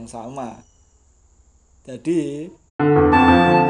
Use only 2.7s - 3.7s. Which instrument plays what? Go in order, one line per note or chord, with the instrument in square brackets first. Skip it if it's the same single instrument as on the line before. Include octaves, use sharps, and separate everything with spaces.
[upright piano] D3
E2
[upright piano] F2 [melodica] A5
[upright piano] F3
D3